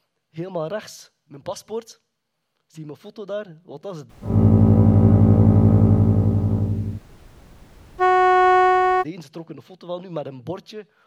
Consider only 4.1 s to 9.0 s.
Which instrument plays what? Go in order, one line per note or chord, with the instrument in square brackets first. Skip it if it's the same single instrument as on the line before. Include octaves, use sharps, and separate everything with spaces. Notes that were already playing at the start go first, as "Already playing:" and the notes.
[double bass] A1 G2
[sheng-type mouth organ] F#4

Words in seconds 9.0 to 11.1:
Ze trok een foto van nu met een bordje,